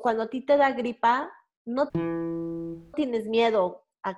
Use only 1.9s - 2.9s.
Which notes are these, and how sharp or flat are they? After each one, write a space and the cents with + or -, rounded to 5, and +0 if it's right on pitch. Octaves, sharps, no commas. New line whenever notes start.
E3 +20